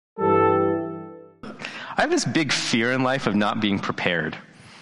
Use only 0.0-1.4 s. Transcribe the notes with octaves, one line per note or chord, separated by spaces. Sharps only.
G2 E3 G3 A4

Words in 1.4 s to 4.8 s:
Of, I have this big fear in life of not being prepared.